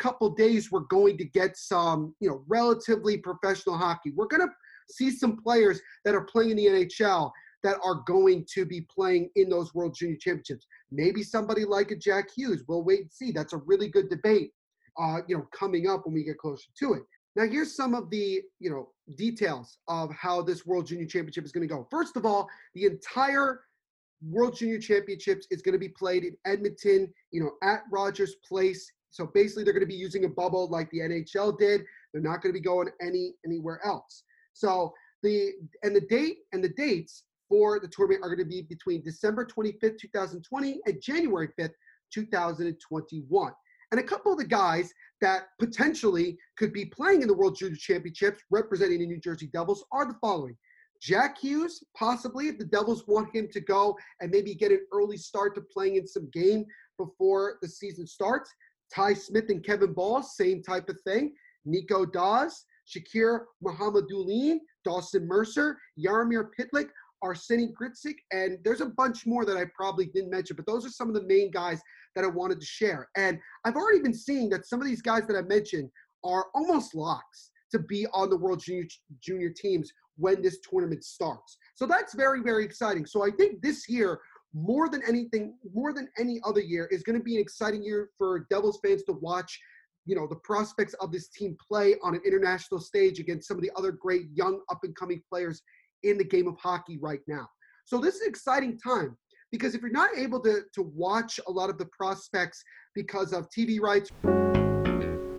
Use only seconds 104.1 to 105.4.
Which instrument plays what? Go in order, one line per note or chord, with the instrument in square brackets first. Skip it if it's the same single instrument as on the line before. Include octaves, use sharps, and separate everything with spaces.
[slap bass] F#2 [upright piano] G#3 C#4 F#4
[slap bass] G#1 G#2
A#1 A#2
E2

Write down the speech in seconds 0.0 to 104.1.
couple days, we're going to get some, you know, relatively professional hockey. We're going to see some players that are playing in the NHL that are going to be playing in those World Junior Championships. Maybe somebody like a Jack Hughes. We'll wait and see. That's a really good debate, uh, you know, coming up when we get closer to it. Now, here's some of the, you know, details of how this World Junior Championship is going to go. First of all, the entire World Junior Championships is going to be played in Edmonton, you know, at Rogers Place. So basically, they're going to be using a bubble like the NHL did. They're not going to be going any anywhere else. So the and the date and the dates for the tournament are going to be between December 25th, 2020, and January 5th, 2021. And a couple of the guys that potentially could be playing in the World Junior Championships representing the New Jersey Devils are the following. Jack Hughes, possibly, if the Devils want him to go and maybe get an early start to playing in some game before the season starts. Ty Smith and Kevin Bahl, same type of thing. Nico Daws, Shakir Mukhamadullin, Dawson Mercer, Jaromir Pitlick, Arseny Gritsyuk, and there's a bunch more that I probably didn't mention, but those are some of the main guys that I wanted to share. And I've already been seeing that some of these guys that I mentioned are almost locks to be on the World Junior, junior teams when this tournament starts. So that's very, very exciting. So I think this year, more than anything, more than any other year, is going to be an exciting year for Devils fans to watch. You know, the prospects of this team play on an international stage against some of the other great young up and coming players in the game of hockey right now. So this is an exciting time because if you're not able to, to watch a lot of the prospects because of TV rights